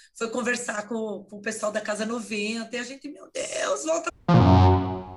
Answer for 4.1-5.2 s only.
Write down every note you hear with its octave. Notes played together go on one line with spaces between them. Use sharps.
F3
A#2
F#2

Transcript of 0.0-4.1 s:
foi conversar com, com o pessoal da Casa 90, e a gente, meu Deus, volta